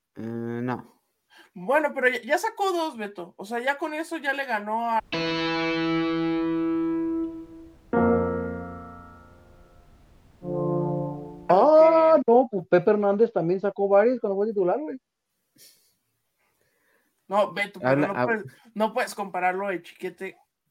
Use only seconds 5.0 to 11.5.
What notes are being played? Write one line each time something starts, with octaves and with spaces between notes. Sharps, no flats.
E4 B4
F2 A#3
D3 F3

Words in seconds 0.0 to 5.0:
Uh, no. Bueno, pero ya, sacó dos, Beto. O sea, ya con eso ya le ganó a.